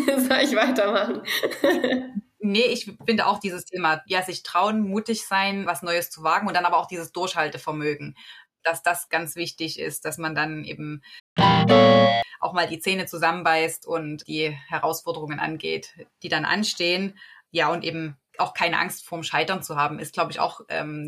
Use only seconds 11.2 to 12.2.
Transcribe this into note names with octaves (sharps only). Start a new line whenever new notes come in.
F2 A#2 E3 G3 G5 B5
B3 A4 C#5 D5 F5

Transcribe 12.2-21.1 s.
auch mal die Zähne zusammenbeißt und die Herausforderungen angeht, die dann anstehen. Ja, und eben auch keine Angst vorm Scheitern zu haben, ist, glaube ich, auch ähm,